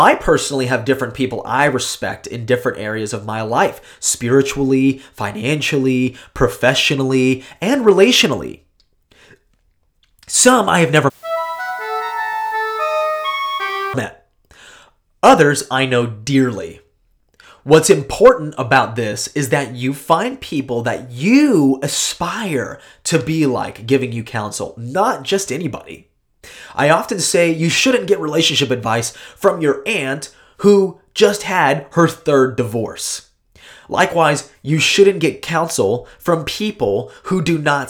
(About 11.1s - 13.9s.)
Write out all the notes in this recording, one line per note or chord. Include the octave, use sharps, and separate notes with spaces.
E5
B5
F#5
A4
A#5
A5
A4
D#5
C#6
G4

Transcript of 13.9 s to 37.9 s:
met, others I know dearly. What's important about this is that you find people that you aspire to be like giving you counsel, not just anybody. I often say you shouldn't get relationship advice from your aunt who just had her third divorce. Likewise, you shouldn't get counsel from people who do not